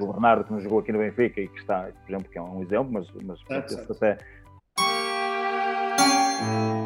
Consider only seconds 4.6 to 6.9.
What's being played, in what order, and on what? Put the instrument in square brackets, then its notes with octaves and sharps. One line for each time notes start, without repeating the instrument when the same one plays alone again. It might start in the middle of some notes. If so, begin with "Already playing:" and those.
[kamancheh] A#3 G4 [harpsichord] C#6
[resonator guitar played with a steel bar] C#4 G5 G#5 [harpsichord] F5
[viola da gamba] A2